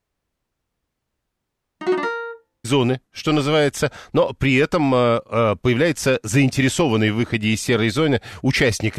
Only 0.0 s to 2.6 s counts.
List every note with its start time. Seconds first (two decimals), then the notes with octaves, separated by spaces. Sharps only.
1.81 D#4
1.86 F#4
1.92 D#4
1.97 D4
2.03 A#4